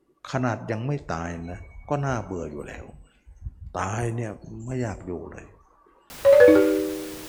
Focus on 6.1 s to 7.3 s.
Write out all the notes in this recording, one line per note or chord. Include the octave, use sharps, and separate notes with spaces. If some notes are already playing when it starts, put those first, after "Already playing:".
C#5
D5
B4
D#4
G4